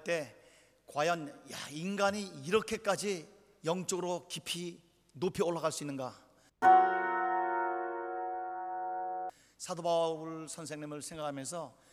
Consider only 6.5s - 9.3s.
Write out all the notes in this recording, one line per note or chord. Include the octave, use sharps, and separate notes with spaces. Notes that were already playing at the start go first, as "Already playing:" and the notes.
F#3 F4 F#4 A#4